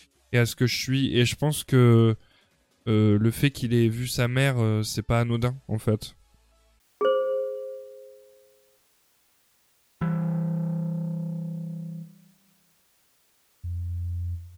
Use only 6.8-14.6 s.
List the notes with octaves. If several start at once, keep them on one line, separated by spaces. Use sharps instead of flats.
G#4 C5
E3 G3
F2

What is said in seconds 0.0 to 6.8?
et à ce que je suis. Et je pense que euh, le fait qu'il ait vu sa mère, euh, c'est pas anodin, en fait.